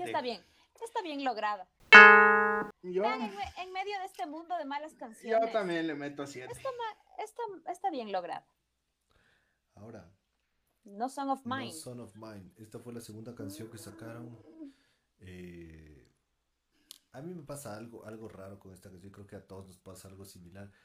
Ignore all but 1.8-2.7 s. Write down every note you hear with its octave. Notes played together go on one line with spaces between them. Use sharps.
G#3 A4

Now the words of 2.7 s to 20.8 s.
Yo, Vean, en, en medio de este mundo de malas yo canciones, también le meto 7. está, ma- está, está bien lograda. Ahora, No Song of No Mine. Son of Mine. Esta fue la segunda canción que sacaron. Eh, a mí me pasa algo, algo raro con esta canción. Creo que a todos nos pasa algo similar.